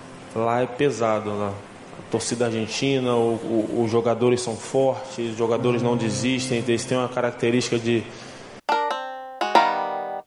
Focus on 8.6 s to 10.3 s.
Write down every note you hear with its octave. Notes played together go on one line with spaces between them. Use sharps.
D4 A#4
C4
G#3 F#4
D#3 G3 B3 A#4 F5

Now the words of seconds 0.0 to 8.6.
lá é pesado. Lá. A torcida argentina, o, o, os jogadores são fortes, os jogadores não desistem, eles têm uma característica de